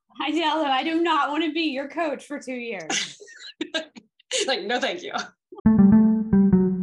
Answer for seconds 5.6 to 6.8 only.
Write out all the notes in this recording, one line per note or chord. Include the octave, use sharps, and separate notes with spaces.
A3
G3
A3
G3
F#3